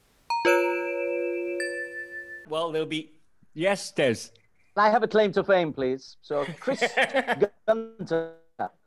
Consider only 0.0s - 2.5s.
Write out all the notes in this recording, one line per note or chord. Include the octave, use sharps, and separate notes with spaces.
A#5
F4 B4 C#5 D7 E7
A6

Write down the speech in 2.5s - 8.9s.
Well, there'll be yes, Des. I have a claim to fame, please. So Chris Gunter